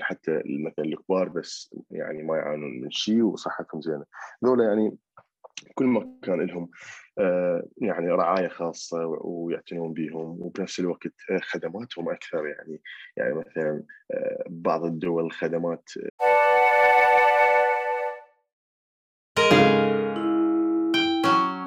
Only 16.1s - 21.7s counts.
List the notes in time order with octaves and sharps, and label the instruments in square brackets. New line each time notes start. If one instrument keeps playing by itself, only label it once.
[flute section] B4 D5 F#5 A5
[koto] G#3 A#4 D#5
[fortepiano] G#2 C#3 [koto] G#4 F5 [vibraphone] A4
[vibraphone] E4
[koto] G5
F#3 C#4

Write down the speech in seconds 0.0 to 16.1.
حتى مثلا الكبار بس يعني ما يعانون من شيء وصحتهم زينة. ذولا يعني كل ما كان لهم يعني رعاية خاصة ويعتنون بهم وبنفس الوقت خدماتهم أكثر يعني. يعني مثلا بعض الدول خدمات